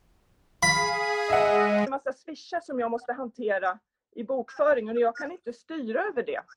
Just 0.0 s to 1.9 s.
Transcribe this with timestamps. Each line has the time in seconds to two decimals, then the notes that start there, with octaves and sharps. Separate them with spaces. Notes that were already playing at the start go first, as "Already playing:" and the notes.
0.63 G#4 F5 B5
1.30 G#3 D#5 E5 F#5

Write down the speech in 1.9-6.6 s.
en massa swishar som jag måste hantera i bokföringen och jag kan inte styra över det.